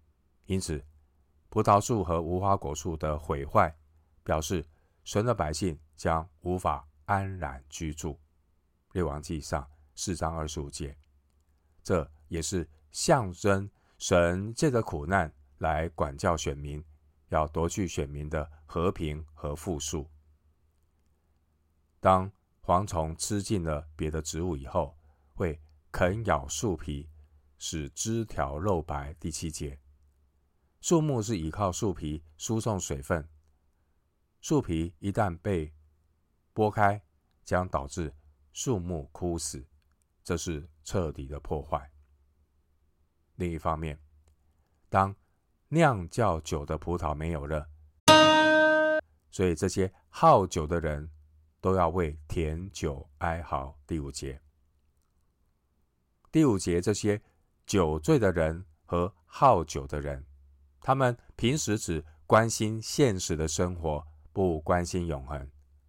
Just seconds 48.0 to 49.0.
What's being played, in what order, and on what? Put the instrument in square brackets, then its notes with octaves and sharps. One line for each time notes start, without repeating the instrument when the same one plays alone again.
[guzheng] D#4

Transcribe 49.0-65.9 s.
所以这些好酒的人都要为甜酒哀嚎。第五节。第五节，这些酒醉的人和好酒的人，他们平时只关心现实的生活，不关心永恒。